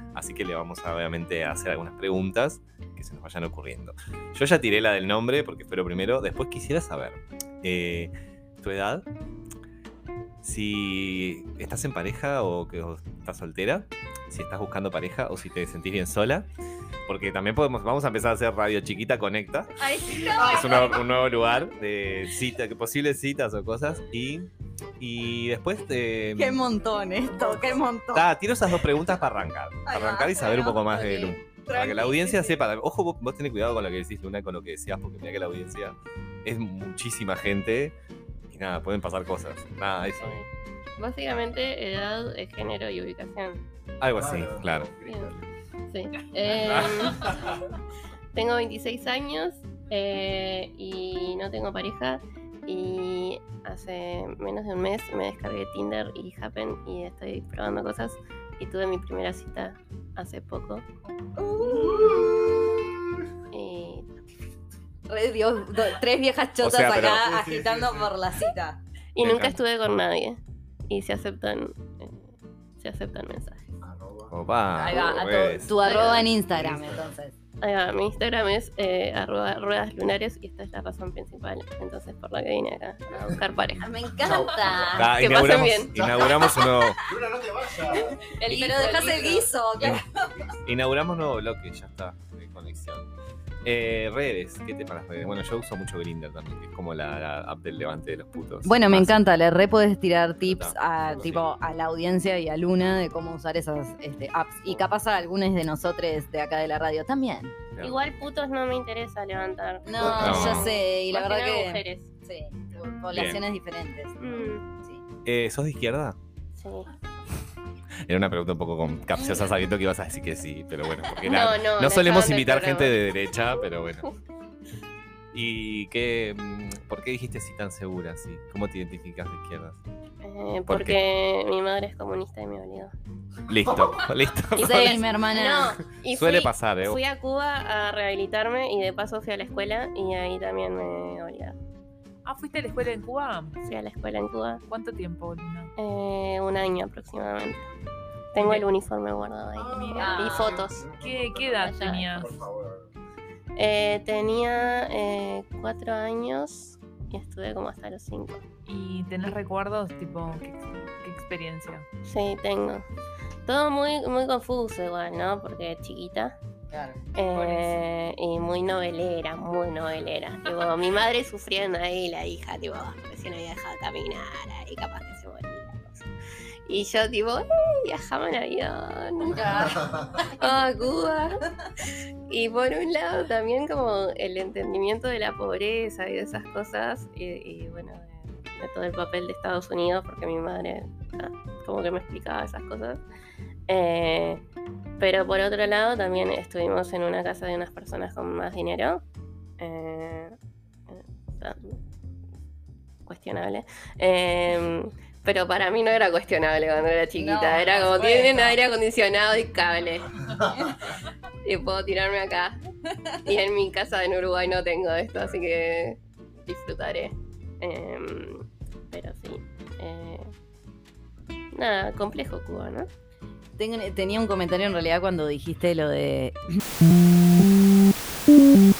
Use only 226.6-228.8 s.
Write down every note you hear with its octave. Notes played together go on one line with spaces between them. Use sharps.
E3
F3
G3
D4
C#4
G3